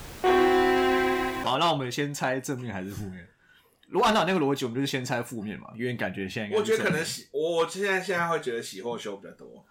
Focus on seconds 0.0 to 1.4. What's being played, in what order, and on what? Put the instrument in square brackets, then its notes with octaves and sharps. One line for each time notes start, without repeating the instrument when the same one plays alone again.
[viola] C4 E4 [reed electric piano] F#4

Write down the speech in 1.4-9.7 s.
好，那我们先猜正面还是负面？如果按照那个逻辑，我们就是先猜负面嘛，因为感觉现在我觉得可能喜，我我现在现在会觉得喜或修比较多。